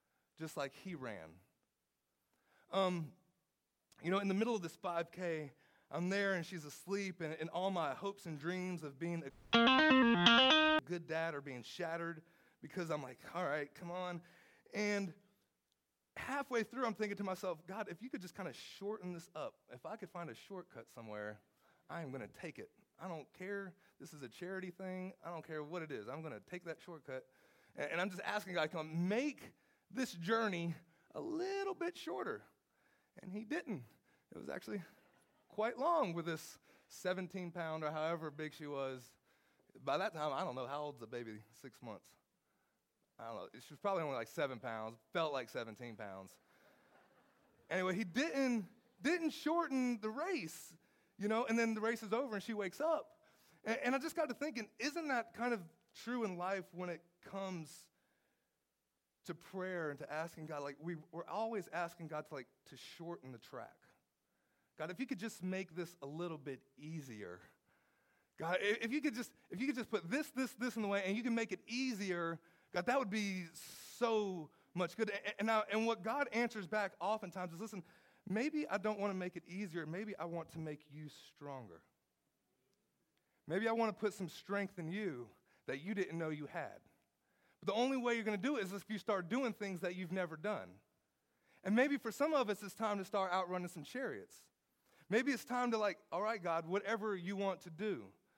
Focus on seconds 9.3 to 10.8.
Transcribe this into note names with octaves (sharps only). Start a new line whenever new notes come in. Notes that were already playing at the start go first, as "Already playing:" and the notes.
A#3
C4
D#4
C4
A#3
F3
A#3
C4
D#4